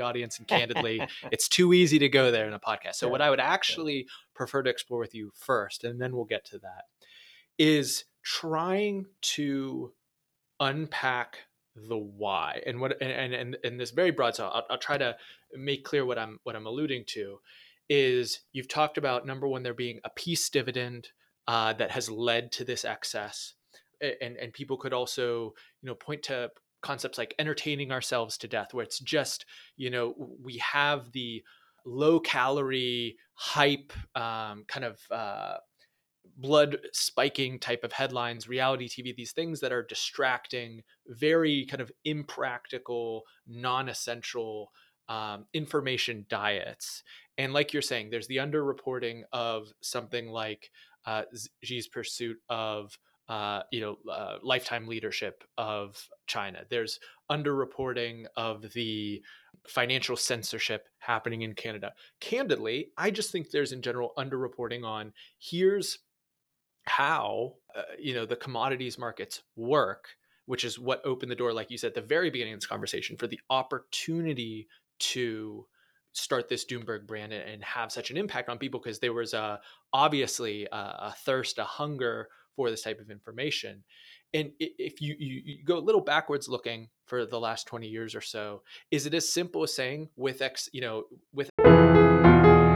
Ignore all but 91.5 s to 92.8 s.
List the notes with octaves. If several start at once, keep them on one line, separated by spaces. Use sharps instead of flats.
A4
F2 C3 E3 G#4 B4
G#4
E2 B2 F4
G#4